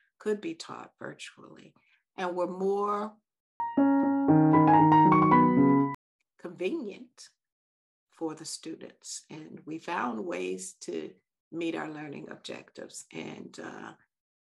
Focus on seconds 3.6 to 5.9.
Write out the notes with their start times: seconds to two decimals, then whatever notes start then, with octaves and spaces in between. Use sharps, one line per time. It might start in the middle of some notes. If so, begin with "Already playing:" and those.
Already playing: A#5
3.77 C#4
4.03 C#4
4.28 D#3
4.53 D#3 B5
4.67 G#5
4.73 A#5
4.79 D#3
4.92 A#5
5.05 F#3
5.12 C#6
5.22 C#6
5.31 B3 B5
5.56 C#3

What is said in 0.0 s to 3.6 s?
could be taught virtually and were more